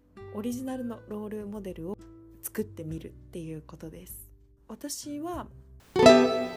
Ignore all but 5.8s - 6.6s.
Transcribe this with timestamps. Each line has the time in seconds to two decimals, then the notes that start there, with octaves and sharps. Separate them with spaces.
5.96 F#4
5.99 A4
6.03 B3
6.06 E5
6.09 G4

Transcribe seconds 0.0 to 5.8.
オリジナルのロールモデルを作ってみるっていうことです。私は